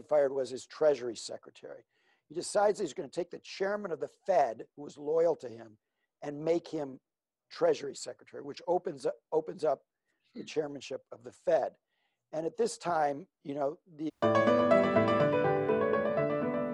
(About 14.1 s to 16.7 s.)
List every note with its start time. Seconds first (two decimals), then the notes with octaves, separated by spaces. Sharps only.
14.22 A2 D5
14.35 C#5
14.47 B3 D5
14.59 D5
14.71 G3 E5
14.83 D5
14.96 A2 E5
15.08 D5
15.20 D3 D5
15.32 B4
15.44 D3 G4
15.57 G4
15.69 A3 B4
15.81 C#5
15.93 A3 C#5
16.05 D5
16.17 D3 E5
16.30 D5
16.42 B3 D5
16.54 D5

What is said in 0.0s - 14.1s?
fired was his Treasury Secretary. He decides he's going to take the chairman of the Fed, who was loyal to him, and make him Treasury Secretary, which opens up, opens up the chairmanship of the Fed. And at this time, you know, the